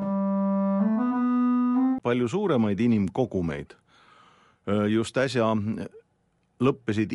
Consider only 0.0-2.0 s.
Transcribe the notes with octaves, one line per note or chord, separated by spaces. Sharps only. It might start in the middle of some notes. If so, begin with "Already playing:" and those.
Already playing: G3
A3
B3
B3
C4